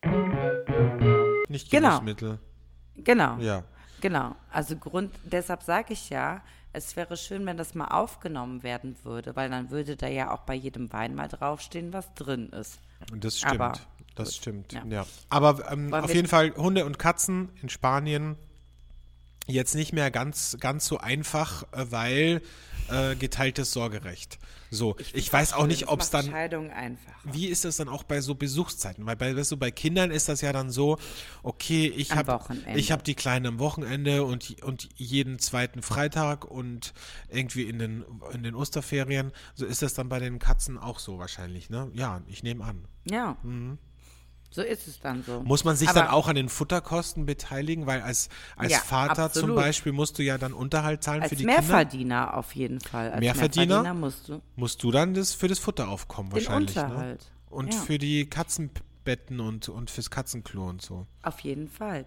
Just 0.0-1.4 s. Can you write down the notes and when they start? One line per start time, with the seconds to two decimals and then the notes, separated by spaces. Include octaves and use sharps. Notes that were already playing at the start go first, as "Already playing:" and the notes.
0.06 E3
0.11 F#3 G#4
0.33 C#3
0.41 B4
0.69 C#3 A#4
0.78 B2
1.01 A#2 G#4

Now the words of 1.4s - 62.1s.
Nicht Genau. Genussmittel. Genau. Ja. Genau. Also Grund, deshalb sage ich ja, es wäre schön, wenn das mal aufgenommen werden würde, weil dann würde da ja auch bei jedem Wein mal draufstehen, was drin ist. Und das stimmt. Aber das gut, stimmt. Ja. ja. Aber ähm, auf jeden Fall Hunde und Katzen in Spanien jetzt nicht mehr ganz, ganz so einfach, äh, weil äh, geteiltes Sorgerecht. So, ich, weiß auch nicht, ob es dann. Scheidung einfach. Wie ist das dann auch bei so Besuchszeiten? Weil bei, weißt du, bei Kindern ist das ja dann so, okay, ich habe ich hab die Kleinen am Wochenende und, und jeden zweiten Freitag und irgendwie in den, in den Osterferien. So ist das dann bei den Katzen auch so wahrscheinlich, ne? Ja, ich nehme an. Ja. So ist es dann so. Muss man sich Aber dann auch an den Futterkosten beteiligen? Weil als, als Ja, Vater zum absolut. Beispiel musst du ja dann Unterhalt zahlen als für die Kinder. Mehrverdiener auf jeden Fall. Als Mehrverdiener? musst du. Musst du dann das für das Futter aufkommen Den wahrscheinlich. Ne? Unterhalt. Und Ja. für die Katzenbetten und, und fürs Katzenklo und so. Auf jeden Fall.